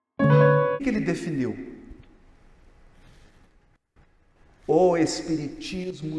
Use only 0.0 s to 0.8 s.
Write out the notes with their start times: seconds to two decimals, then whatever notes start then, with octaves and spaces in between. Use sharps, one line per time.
0.19 D3 A3 C#4 C#5
0.30 B4
0.40 C#5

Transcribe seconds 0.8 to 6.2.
que ele definiu? O Espiritismo